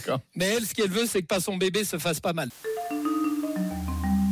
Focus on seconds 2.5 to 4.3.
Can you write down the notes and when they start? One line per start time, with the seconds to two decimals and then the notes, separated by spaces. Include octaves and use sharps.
2.64 A4
2.77 F5
2.91 D4
3.05 D#4
3.24 D4
3.43 D#5
3.56 F#3
3.71 D#2
3.88 C4
4.04 G3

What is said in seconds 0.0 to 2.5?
Mais elle, ce qu'elle veut, c'est que pas son bébé se fasse pas mal.